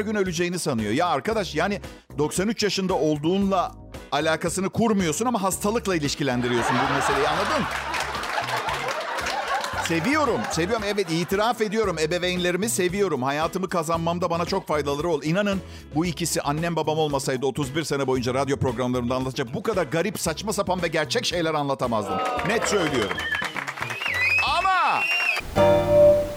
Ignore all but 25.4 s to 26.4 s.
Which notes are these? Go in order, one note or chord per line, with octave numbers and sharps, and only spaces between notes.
G2 D#3 F4 D5 A#5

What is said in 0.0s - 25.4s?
gün öleceğini sanıyor. Ya arkadaş yani 93 yaşında olduğunla alakasını kurmuyorsun ama hastalıkla ilişkilendiriyorsun bu meseleyi anladın? Seviyorum, seviyorum. Evet itiraf ediyorum. Ebeveynlerimi seviyorum. Hayatımı kazanmamda bana çok faydaları oldu. İnanın bu ikisi annem babam olmasaydı 31 sene boyunca radyo programlarımda anlatacak bu kadar garip, saçma sapan ve gerçek şeyler anlatamazdım. Net söylüyorum. Ama